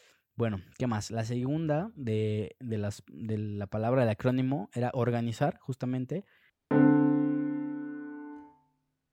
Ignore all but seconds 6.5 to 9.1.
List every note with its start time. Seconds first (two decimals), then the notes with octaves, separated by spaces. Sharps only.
6.71 D3 C4